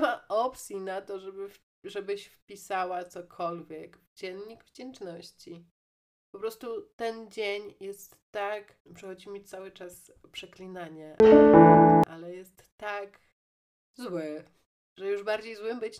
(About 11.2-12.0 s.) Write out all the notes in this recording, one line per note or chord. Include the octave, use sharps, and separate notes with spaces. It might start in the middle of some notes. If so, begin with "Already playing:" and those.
Already playing: A3
D4
E3
E3